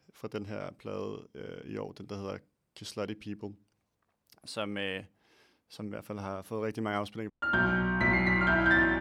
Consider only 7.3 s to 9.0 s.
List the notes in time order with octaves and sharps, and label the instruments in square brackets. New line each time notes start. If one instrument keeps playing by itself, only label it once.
[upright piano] F6
[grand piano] B1 [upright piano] G6
[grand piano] B1 [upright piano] B6
[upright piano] C7
B6
F6
[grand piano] E4 [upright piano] G6
[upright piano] G6
A6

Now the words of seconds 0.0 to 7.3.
fra den her plade øh, i år, den der hedder Kiss People, som, øh, som i hvert fald har fået rigtig mange afspilninger